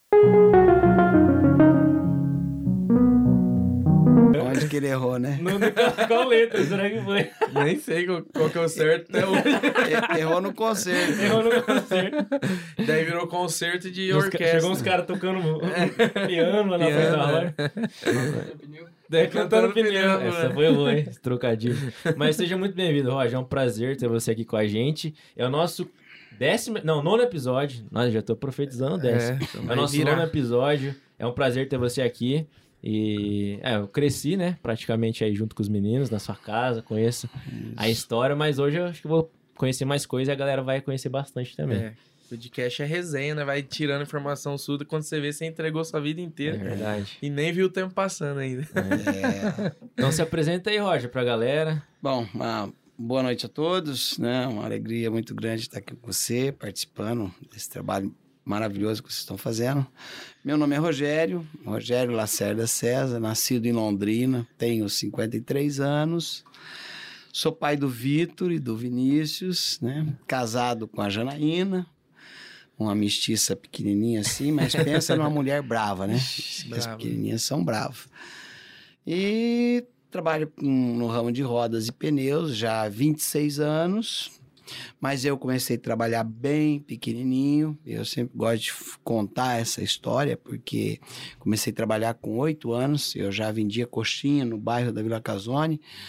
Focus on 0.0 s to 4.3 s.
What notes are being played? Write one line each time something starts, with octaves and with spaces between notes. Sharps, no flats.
G#4
B2 F#3
G#4
C#2 F#4
F4
B2 F#3 F4
F4
F#2 D#4
C#4
C#3 F3 C#4
D#4
F#2 C#4
C#3 F3
C#2
B2 F#3
A#3
C#2 B3
B2 F#3
F#2
D#3 F#3
B3
A#3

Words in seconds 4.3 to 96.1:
Onde que ele errou, né? No- qual letra será que foi? Nem sei qual, qual que é o certo até hoje. E- Errou no conserto. Errou no concerto. Daí virou concerto de orquestra. Chegou uns caras tocando piano lá na frente da Piano, loja. Daí cantando Cantando pneu. pneu, Essa né? foi boa, hein? Esse trocadilho. Mas seja muito bem-vindo, Roger. É um prazer ter você aqui com a gente. É o nosso décimo... Não, nono episódio. Nossa, já tô profetizando o décimo. É, vai o nosso virar. nono episódio. É um prazer ter você aqui. E é, eu cresci, né? Praticamente aí junto com os meninos na sua casa, conheço a história, mas hoje eu acho que vou conhecer mais coisas e a galera vai conhecer bastante também. É. Podcast é resenha, né? Vai tirando informação sua quando você vê, você entregou sua vida É inteira. verdade. E nem viu o tempo passando ainda. É. Então se apresenta aí, Roger, pra galera. Bom, uma boa noite a todos, né? Uma alegria muito grande estar aqui com você, participando desse trabalho maravilhoso que vocês estão fazendo. Meu nome é Rogério, Rogério Lacerda César, nascido em Londrina, tenho 53 anos. Sou pai do Vitor e do Vinícius, né? Casado com a Janaína, uma mestiça pequenininha assim, mas pensa numa mulher brava, né? As brava. pequenininhas são bravas. E trabalho com- no ramo de rodas e pneus já há 26 anos, mas eu comecei a trabalhar bem pequenininho. Eu sempre gosto de contar essa história porque comecei a trabalhar com 8 anos. Eu já vendia coxinha no bairro da Vila Casone.